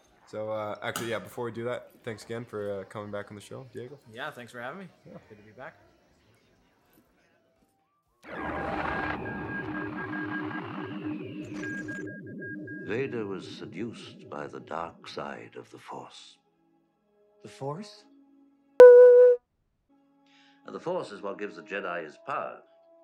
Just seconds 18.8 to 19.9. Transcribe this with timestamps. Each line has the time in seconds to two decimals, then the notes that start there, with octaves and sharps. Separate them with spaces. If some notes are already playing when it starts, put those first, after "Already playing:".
Already playing: B4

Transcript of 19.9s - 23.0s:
And the Force is what gives the Jedi his power.